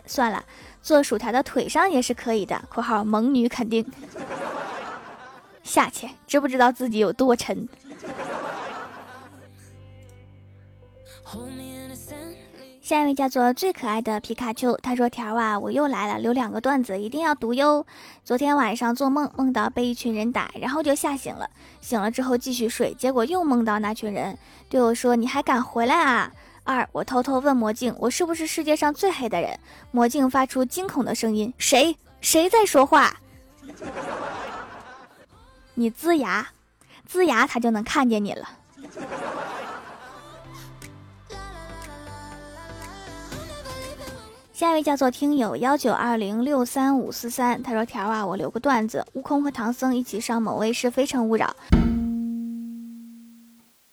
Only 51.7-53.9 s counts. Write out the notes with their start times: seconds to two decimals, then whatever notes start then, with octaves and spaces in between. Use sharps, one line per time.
51.72 A#3